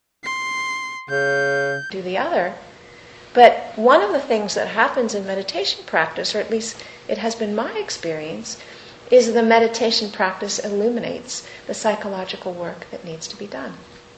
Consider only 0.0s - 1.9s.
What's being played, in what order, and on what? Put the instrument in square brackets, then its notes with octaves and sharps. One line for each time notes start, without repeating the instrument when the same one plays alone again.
[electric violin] C6
[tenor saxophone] C#3 [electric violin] G6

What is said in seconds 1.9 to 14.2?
do the other. But one of the things that happens in meditation practice, or at least it has been my experience, is the meditation practice illuminates the psychological work that needs to be done.